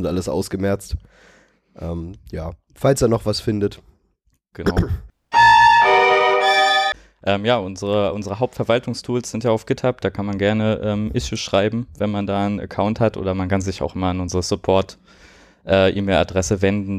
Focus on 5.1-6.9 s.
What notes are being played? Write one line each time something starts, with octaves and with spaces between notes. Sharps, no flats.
A5 A#5
G4 A#4 B4 D#5 F#5
D#5 G5 A6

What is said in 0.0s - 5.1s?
und alles ausgemerzt. Ähm, ja, falls er noch was findet. Genau.